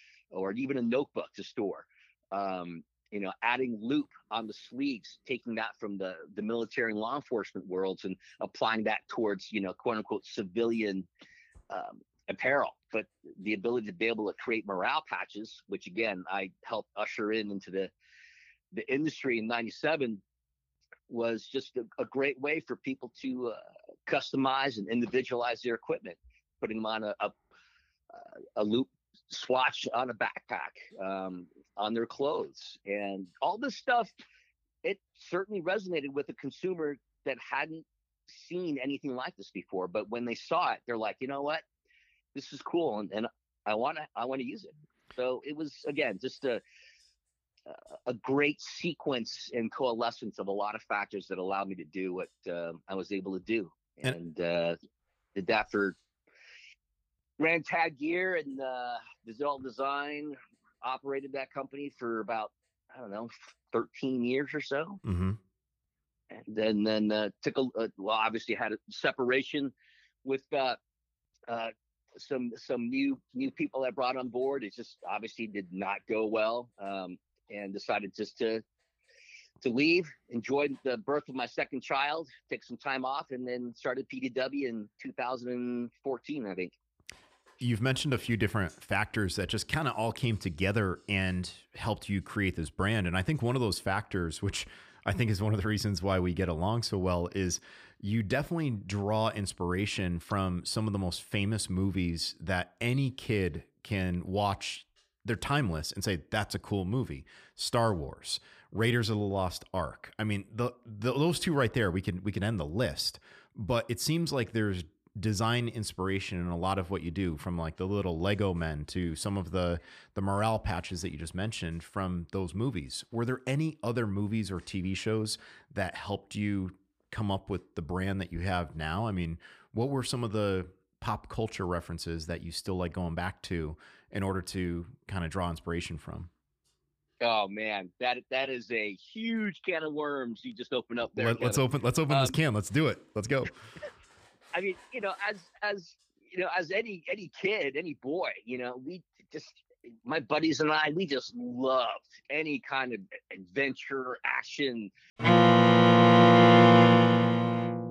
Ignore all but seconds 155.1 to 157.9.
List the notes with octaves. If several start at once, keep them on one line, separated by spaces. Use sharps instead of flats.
A#2 E3 F3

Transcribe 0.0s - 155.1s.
or even a notebook to store. Um, you know, adding loop on the sleeves, taking that from the the military and law enforcement worlds and applying that towards, you know, quote unquote civilian um, apparel, but the ability to be able to create morale patches, which again I helped usher in into the the industry in '97, was just a, a, great way for people to uh, customize and individualize their equipment, putting them on a a, a loop swatch on a backpack, um, on their clothes, and all this stuff. It certainly resonated with a consumer that hadn't seen anything like this before. But when they saw it, they're like, you know what? this is cool and, and I want to I want to use it. So it was again just a a great sequence and coalescence of a lot of factors that allowed me to do what uh, I was able to do, and, and uh, did that for ran TAD Gear and uh, Digital Design. Operated that company for about I don't know, thirteen years or so. Mm-hmm. And then then uh, took a uh, well, obviously had a separation with uh, uh, some some new new people I brought on board. It just obviously did not go well, um, and decided just to to leave. Enjoyed the birth of my second child, take some time off, and then started PDW in 2014, I think. You've mentioned a few different factors that just kind of all came together and helped you create this brand. And I think one of those factors, which I think is one of the reasons why we get along so well is you definitely draw inspiration from some of the most famous movies that any kid can watch. They're timeless and say that's a cool movie. Star Wars, Raiders of the Lost Ark. I mean, the, the those two right there, we can we can end the list. But it seems like there's design inspiration in a lot of what you do, from like the little Lego men to some of the the morale patches that you just mentioned from those movies. Were there any other movies or TV shows that helped you come up with the brand that you have now? I mean, what were some of the pop culture references that you still like going back to in order to kind of draw inspiration from? Oh man, that that is a huge can of worms you just open up there. Let, us open let's open um, this can. Let's do it. Let's go. I mean, you know, as as you know, as any any kid, any boy, you know, we just my buddies and I, we just loved any kind of adventure, action,